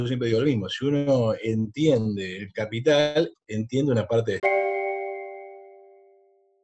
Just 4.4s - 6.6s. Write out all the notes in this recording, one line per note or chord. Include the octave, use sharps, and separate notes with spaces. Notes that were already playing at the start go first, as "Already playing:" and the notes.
G4 D5 F5 G5 C7 C#7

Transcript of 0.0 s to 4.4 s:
Yo siempre digo lo mismo, si uno entiende el capital, entiende una parte de la